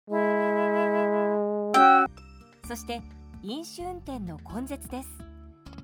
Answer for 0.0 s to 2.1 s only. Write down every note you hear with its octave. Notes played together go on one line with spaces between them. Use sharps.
G#3 E4
C#4 F#4 G5 E6